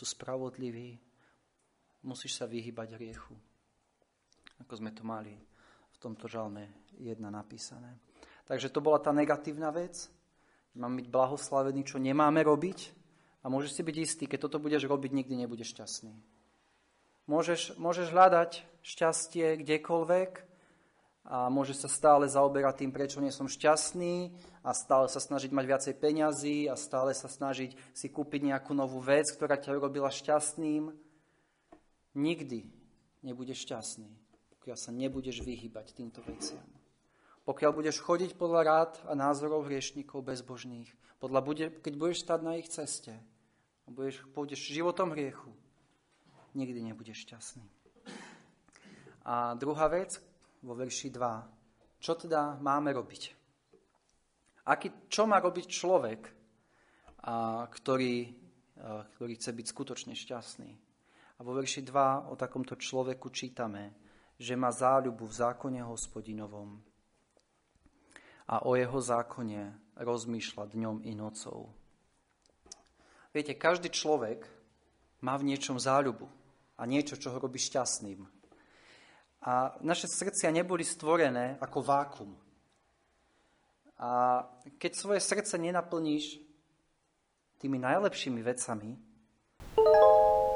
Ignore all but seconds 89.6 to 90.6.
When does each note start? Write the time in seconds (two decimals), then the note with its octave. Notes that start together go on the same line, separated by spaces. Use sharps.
89.78 A4
89.86 D#5
89.94 G#5
90.02 C5